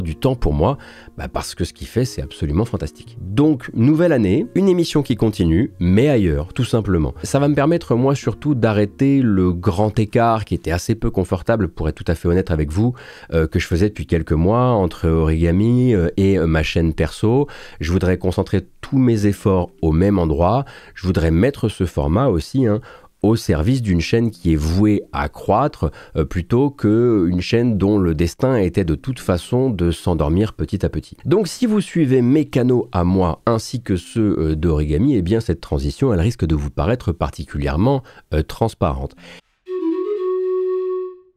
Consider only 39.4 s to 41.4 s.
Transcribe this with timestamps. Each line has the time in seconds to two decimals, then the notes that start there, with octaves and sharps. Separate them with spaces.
39.67 F#4
39.80 E4
39.91 F#4
40.04 G#4
40.15 F#4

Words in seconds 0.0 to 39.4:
du temps pour moi, bah, parce que ce qu'il fait c'est absolument fantastique. Donc nouvelle année, une émission qui continue, mais ailleurs, tout simplement. Ça va me permettre moi surtout d'arrêter le grand écart qui était assez peu confortable, pour être tout à fait honnête avec vous, euh, que je faisais depuis quelques mois entre Origami et ma chaîne perso. Je voudrais concentrer tous mes efforts au même endroit. Je voudrais mettre ce format aussi hein, au service d'une chaîne qui est vouée à croître euh, plutôt qu'une chaîne dont le destin était de toute façon de s'endormir petit à petit. Donc si vous suivez mes canaux à moi ainsi que ceux euh, d'Origami, eh bien cette transition elle risque de vous paraître particulièrement euh, transparente.